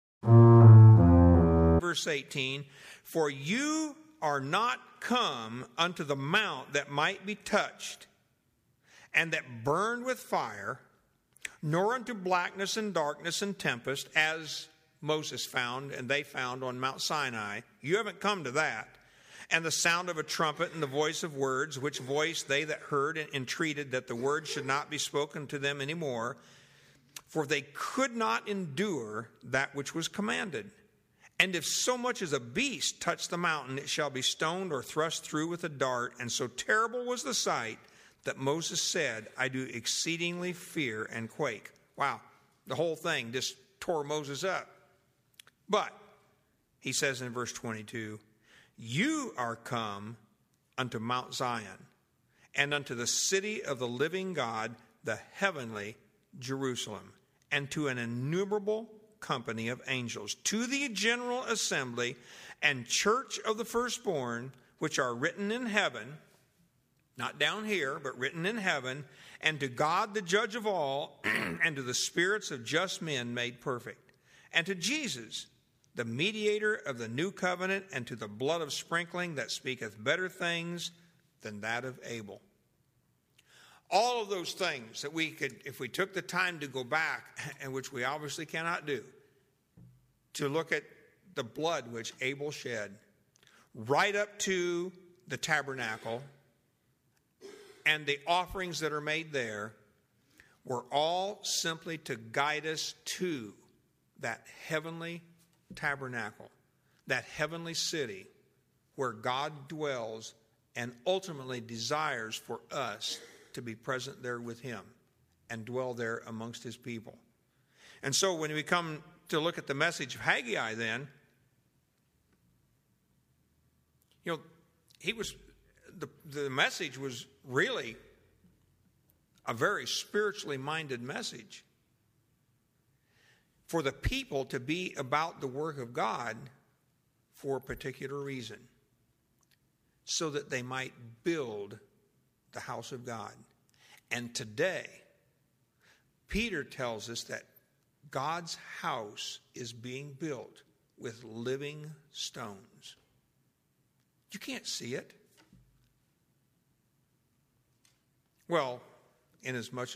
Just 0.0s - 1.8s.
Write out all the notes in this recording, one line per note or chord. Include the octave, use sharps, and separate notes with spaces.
A#2
A2
F2
E2